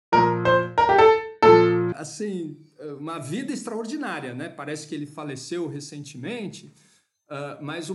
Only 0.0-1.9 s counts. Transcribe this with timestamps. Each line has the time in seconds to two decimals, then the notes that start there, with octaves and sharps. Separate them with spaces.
0.12 A#2 F3 A#4
0.45 C5
0.78 A#4
0.89 G4
0.98 A4
1.42 A#2 F3 A4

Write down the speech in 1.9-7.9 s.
assim, uma vida extraordinária, né? Parece que ele faleceu recentemente, uh, mas o